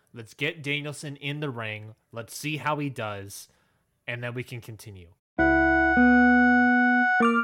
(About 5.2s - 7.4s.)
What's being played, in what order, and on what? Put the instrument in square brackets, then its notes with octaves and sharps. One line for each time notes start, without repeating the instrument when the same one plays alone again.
[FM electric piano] C#2 [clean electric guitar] E4 [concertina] F#5
[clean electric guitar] B3
[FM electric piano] A#3 D6 F6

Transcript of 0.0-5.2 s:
Let's get Danielson in the ring. Let's see how he does, and then we can continue.